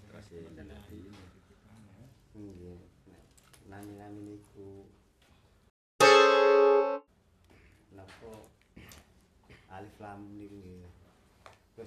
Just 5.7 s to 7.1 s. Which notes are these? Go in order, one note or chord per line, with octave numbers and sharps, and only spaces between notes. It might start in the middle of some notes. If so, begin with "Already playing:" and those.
C#4 G#4 A4 C5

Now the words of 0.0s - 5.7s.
terus ya nanti ini nami nami niku